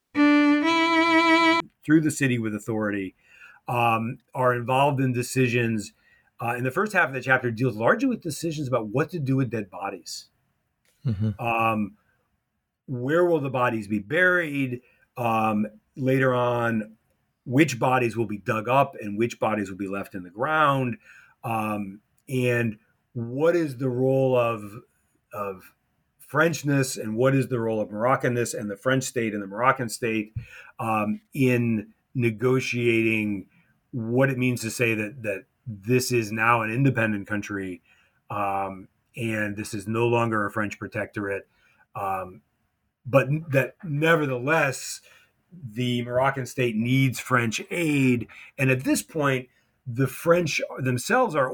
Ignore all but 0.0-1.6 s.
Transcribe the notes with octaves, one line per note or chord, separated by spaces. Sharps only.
D4
E4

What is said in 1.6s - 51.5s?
through the city with authority, um, are involved in decisions. Uh, in the first half of the chapter, deals largely with decisions about what to do with dead bodies. Mm-hmm. Um, where will the bodies be buried? Um, later on, which bodies will be dug up and which bodies will be left in the ground? Um, and what is the role of of Frenchness and what is the role of Moroccanness and the French state and the Moroccan state um, in negotiating what it means to say that that this is now an independent country um, and this is no longer a French protectorate, um, but that nevertheless the Moroccan state needs French aid, and at this point the French themselves are